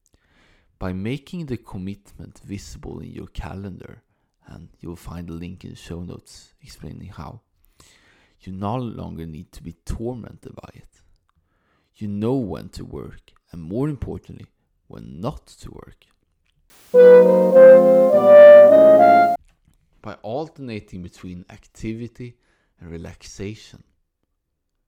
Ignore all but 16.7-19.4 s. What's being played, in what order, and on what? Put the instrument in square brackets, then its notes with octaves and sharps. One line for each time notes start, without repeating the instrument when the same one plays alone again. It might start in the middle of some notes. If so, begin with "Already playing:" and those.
[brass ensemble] F#3 A#3 D#4 B4
C5
F3 G#3 C4 F4 C5
C5
A#2 G3 B3 D5
A2 F3 G#3 C#4 D#5
F5